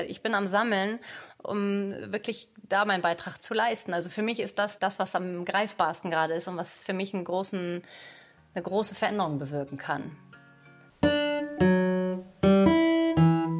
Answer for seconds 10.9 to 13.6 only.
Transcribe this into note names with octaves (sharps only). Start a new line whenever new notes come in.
D4
F#3
G3
E4
E3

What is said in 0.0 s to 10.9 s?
Ich bin am Sammeln, um wirklich da meinen Beitrag zu leisten. Also für mich ist das das, was am greifbarsten gerade ist und was für mich einen großen, eine große Veränderung bewirken kann.